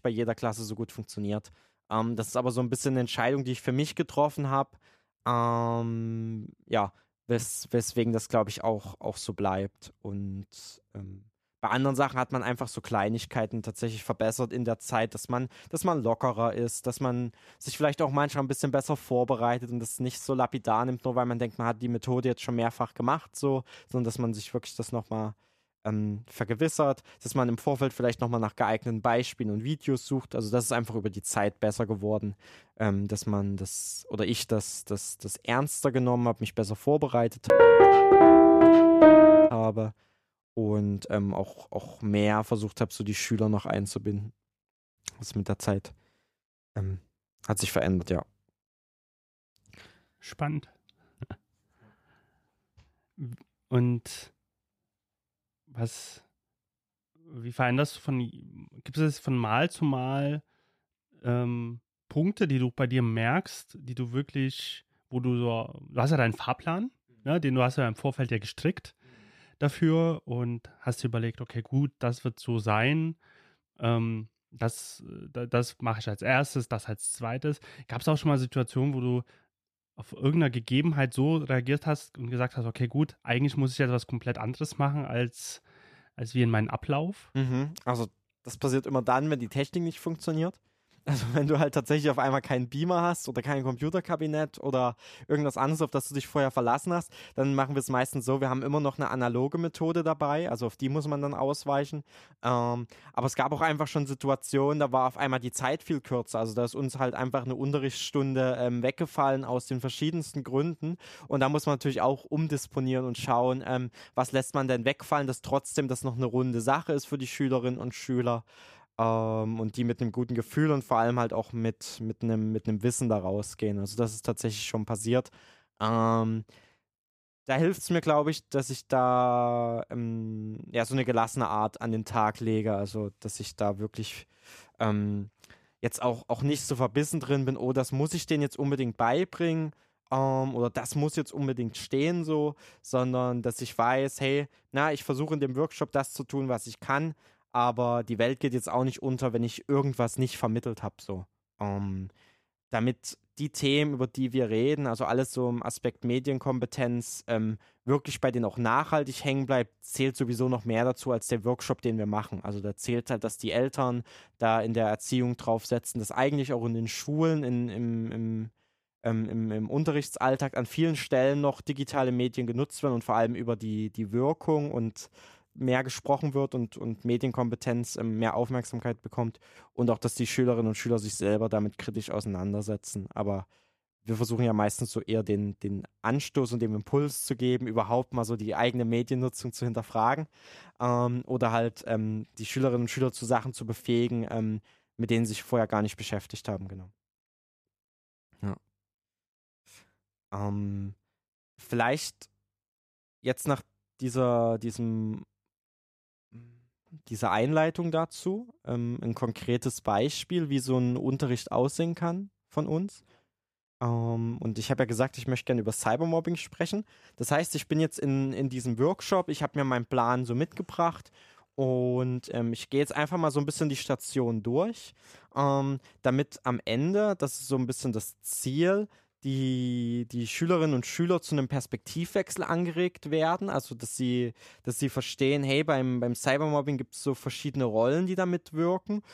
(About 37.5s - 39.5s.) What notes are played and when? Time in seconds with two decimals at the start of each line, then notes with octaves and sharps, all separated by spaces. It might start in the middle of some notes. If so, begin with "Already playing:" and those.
Already playing: B4 C#5
37.60 A#4
37.80 G4
38.12 G4
38.21 E4
38.61 E4
39.02 D#4